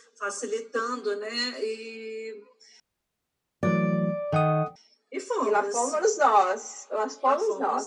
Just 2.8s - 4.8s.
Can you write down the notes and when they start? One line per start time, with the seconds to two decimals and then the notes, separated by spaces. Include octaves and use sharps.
3.63 E3 F#3 A3 D5
4.32 D#3 A4 F#5 D#6